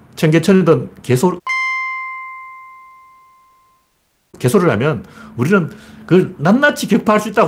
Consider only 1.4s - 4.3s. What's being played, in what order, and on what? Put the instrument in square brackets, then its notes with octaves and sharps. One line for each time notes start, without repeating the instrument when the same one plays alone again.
[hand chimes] C6 C7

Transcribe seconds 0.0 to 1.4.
청계천이든 개소,